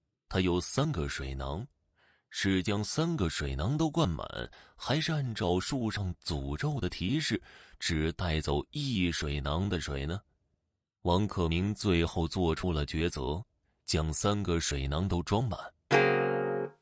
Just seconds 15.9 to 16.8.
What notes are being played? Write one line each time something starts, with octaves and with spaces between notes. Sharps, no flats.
C#3 F#3 A#3 C4 G#4